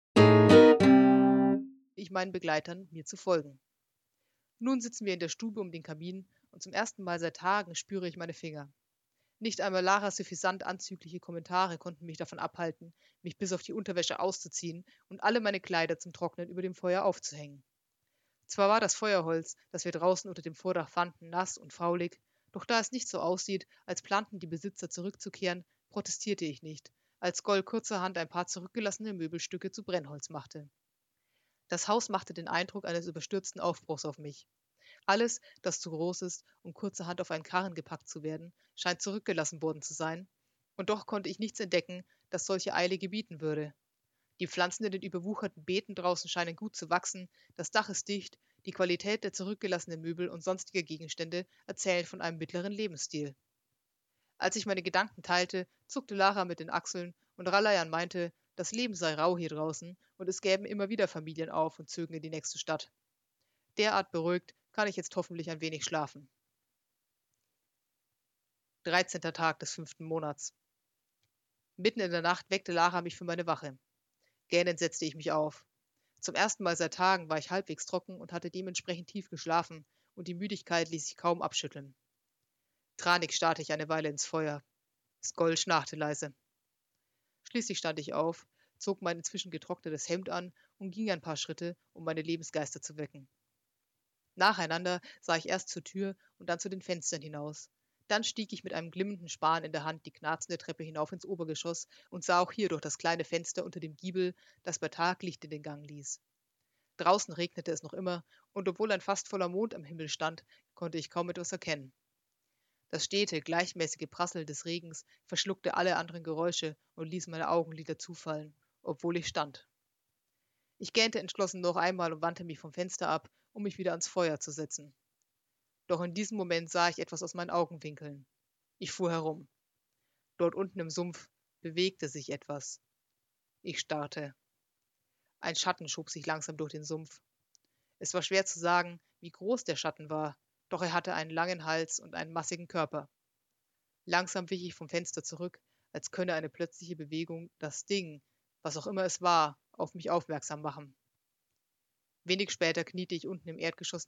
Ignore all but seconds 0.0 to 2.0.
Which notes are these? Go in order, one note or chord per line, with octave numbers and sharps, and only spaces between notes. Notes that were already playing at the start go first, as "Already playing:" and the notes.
A2 D#4 G#4 C#5
B3 D#4 F#4 A#4 B4
C3 G3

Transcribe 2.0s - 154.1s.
ich meinen Begleitern, mir zu folgen. Nun sitzen wir in der Stube um den Kamin und zum ersten Mal seit Tagen spüre ich meine Finger. Nicht einmal Laras suffisant anzügliche Kommentare konnten mich davon abhalten, mich bis auf die Unterwäsche auszuziehen und alle meine Kleider zum Trocknen über dem Feuer aufzuhängen. Zwar war das Feuerholz, das wir draußen unter dem Vordach fanden, nass und faulig, doch da es nicht so aussieht, als planten die Besitzer zurückzukehren, protestierte ich nicht, als Goll kurzerhand ein paar zurückgelassene Möbelstücke zu Brennholz machte. Das Haus machte den Eindruck eines überstürzten Aufbruchs auf mich. Alles, das zu groß ist, um kurzerhand auf einen Karren gepackt zu werden, scheint zurückgelassen worden zu sein, und doch konnte ich nichts entdecken, das solche Eile gebieten würde. Die Pflanzen in den überwucherten Beeten draußen scheinen gut zu wachsen, das Dach ist dicht, die Qualität der zurückgelassenen Möbel und sonstiger Gegenstände erzählen von einem mittleren Lebensstil. Als ich meine Gedanken teilte, zuckte Lara mit den Achseln und Ralayan meinte, das Leben sei rau hier draußen und es gäben immer wieder Familien auf und zögen in die nächste Stadt. Derart beruhigt kann ich jetzt hoffentlich ein wenig schlafen. 13. Tag des fünften Monats. Mitten in der Nacht weckte Lara mich für meine Wache. Gähnend setzte ich mich auf. Zum ersten Mal seit Tagen war ich halbwegs trocken und hatte dementsprechend tief geschlafen, und die Müdigkeit ließ sich kaum abschütteln. Tranig starrte ich eine Weile ins Feuer. Skoll schnarchte leise. Schließlich stand ich auf, zog mein inzwischen getrocknetes Hemd an und ging ein paar Schritte, um meine Lebensgeister zu wecken. Nacheinander sah ich erst zur Tür und dann zu den Fenstern hinaus, dann stieg ich mit einem glimmenden Span in der Hand die knarzende Treppe hinauf ins Obergeschoss und sah auch hier durch das kleine Fenster unter dem Giebel, das bei Tag Licht in den Gang ließ. Draußen regnete es noch immer, und obwohl ein fast voller Mond am Himmel stand, konnte ich kaum etwas erkennen. Das stete, gleichmäßige Prasseln des Regens verschluckte alle anderen Geräusche und ließ meine Augenlider zufallen, obwohl ich stand. Ich gähnte entschlossen noch einmal und wandte mich vom Fenster ab, um mich wieder ans Feuer zu setzen. Doch in diesem Moment sah ich etwas aus meinen Augenwinkeln. Ich fuhr herum. Dort unten im Sumpf bewegte sich etwas. Ich starrte. Ein Schatten schob sich langsam durch den Sumpf. Es war schwer zu sagen, wie groß der Schatten war, doch er hatte einen langen Hals und einen massigen Körper. Langsam wich ich vom Fenster zurück, als könne eine plötzliche Bewegung das Ding, was auch immer es war, auf mich aufmerksam machen. Wenig später kniete ich unten im Erdgeschoss